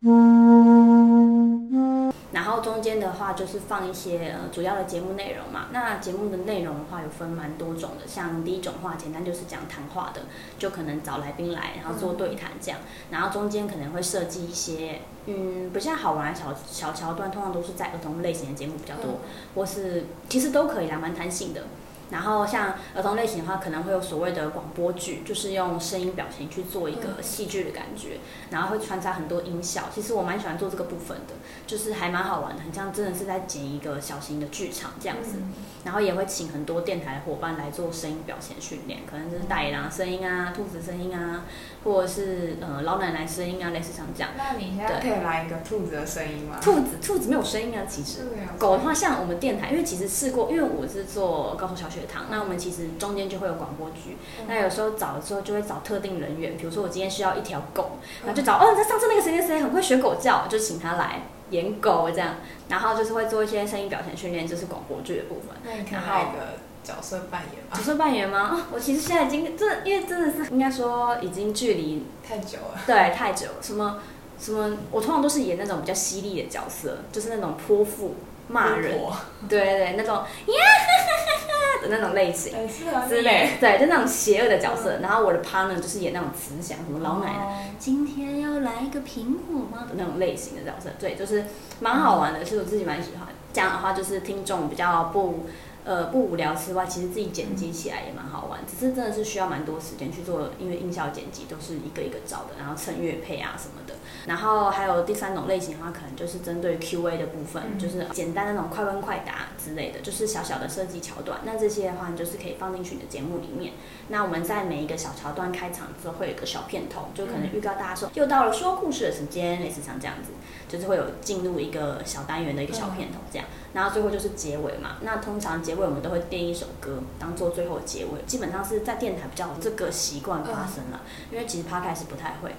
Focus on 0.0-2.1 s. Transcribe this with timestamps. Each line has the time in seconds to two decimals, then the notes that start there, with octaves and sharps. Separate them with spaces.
0.03 A#3
1.70 C4